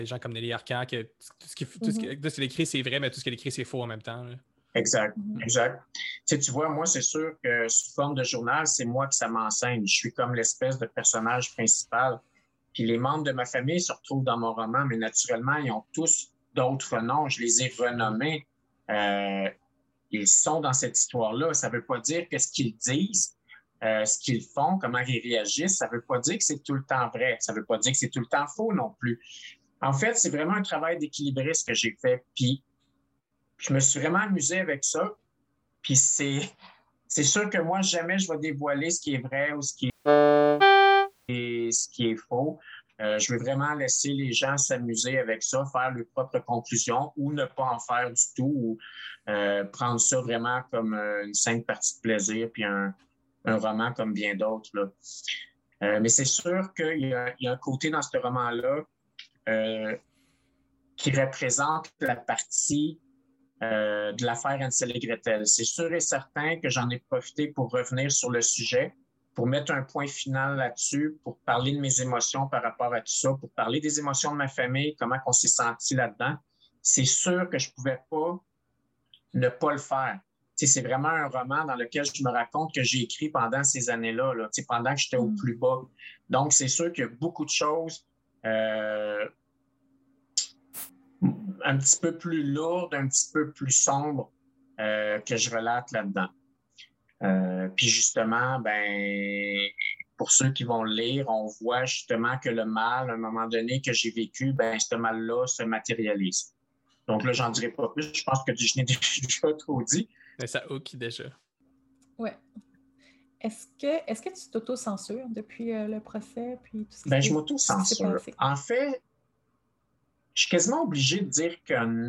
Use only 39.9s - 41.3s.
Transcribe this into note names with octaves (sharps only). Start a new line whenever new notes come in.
D3
G4